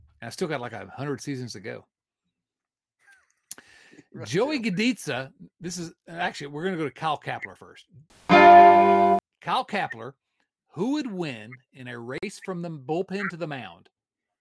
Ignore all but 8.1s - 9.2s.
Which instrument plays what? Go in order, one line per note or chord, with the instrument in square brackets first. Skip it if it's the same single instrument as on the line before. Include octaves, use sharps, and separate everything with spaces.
[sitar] G2 G3 F4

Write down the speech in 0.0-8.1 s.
I still got like a hundred seasons to go. Joey Gaditza. This is actually we're going to go to Kyle Kapler first.